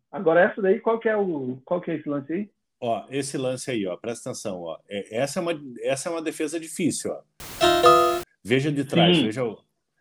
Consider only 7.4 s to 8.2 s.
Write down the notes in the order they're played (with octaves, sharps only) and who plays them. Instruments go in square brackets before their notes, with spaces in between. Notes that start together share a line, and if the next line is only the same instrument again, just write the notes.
[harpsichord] D#4 F4 E5
[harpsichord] F4 E5 [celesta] B4 D#6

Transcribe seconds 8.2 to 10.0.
Veja de trás, Sim. veja o.